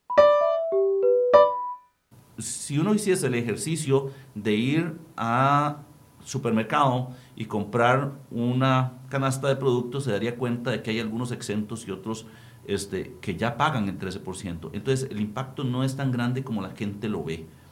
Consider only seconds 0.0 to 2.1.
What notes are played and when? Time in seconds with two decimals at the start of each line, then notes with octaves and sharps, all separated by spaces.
0.10 B5
0.18 D5
0.41 E5
0.72 G4
1.03 B4
1.34 D5 B5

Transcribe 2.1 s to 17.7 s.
Si uno hiciese el ejercicio de ir a supermercado y comprar una canasta de productos, se daría cuenta de que hay algunos exentos y otros este, que ya pagan el 13%. Entonces el impacto no es tan grande como la gente lo ve.